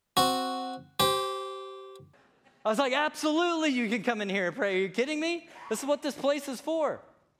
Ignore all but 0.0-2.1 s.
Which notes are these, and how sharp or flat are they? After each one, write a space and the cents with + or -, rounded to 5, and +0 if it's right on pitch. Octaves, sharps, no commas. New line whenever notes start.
C4 +0 F#4 +0
G4 -20 C5 +0 G5 +20